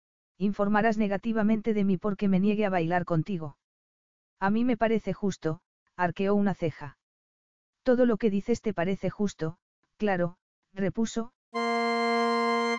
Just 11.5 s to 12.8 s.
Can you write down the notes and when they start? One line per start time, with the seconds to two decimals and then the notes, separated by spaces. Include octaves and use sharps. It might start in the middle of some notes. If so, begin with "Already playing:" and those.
11.55 A#3 C6